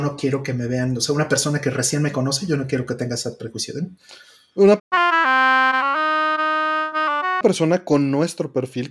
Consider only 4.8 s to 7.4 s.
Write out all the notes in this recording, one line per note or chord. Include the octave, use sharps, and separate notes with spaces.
F#4
F4
E4
C4
C4
C#4
D#4
D#4
D#4
D4
F#4